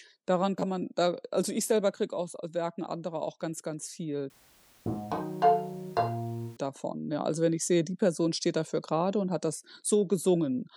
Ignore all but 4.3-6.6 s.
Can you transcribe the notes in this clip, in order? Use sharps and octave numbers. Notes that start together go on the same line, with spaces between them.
G#2
D#3 F#3 D#4
A4 F5
A#2 F5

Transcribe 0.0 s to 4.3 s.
daran kann man, da, also ich selber kriege aus Werken anderer auch ganz, ganz viel